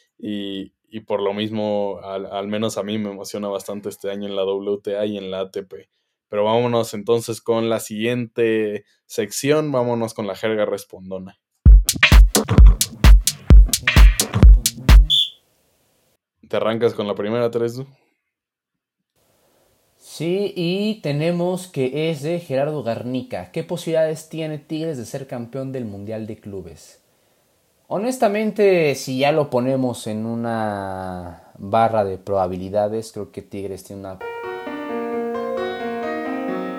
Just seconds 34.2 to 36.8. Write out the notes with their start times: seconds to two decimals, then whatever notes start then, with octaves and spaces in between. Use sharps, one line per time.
34.21 A#4
34.43 F#4
34.66 D4
34.89 A#3
35.12 A#3
35.34 C5
35.57 F#4
35.80 A#3
36.03 D#4
36.25 C4
36.48 F#3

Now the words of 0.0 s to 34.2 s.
Y, por lo mismo, al, al, menos a mí me emociona bastante este año en la WTA y en la ATP. Pero vámonos entonces con la siguiente sección, vámonos con la jerga respondona. ¿Te arrancas con la primera, Teresu? Sí, y tenemos que es de Gerardo Garnica. ¿Qué posibilidades tiene Tigres de ser campeón del Mundial de Clubes? Honestamente, si ya lo ponemos en una barra de probabilidades, creo que Tigres tiene una